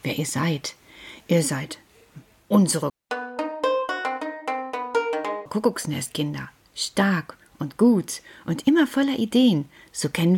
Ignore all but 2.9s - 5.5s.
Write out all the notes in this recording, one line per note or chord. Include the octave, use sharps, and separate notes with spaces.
B3
D#4
C5
F#4
C4
D#4
C4
B3
A#4
D#3
G#3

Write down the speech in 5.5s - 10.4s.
Kuckucksnestkinder. Stark und gut und immer voller Ideen. So kennen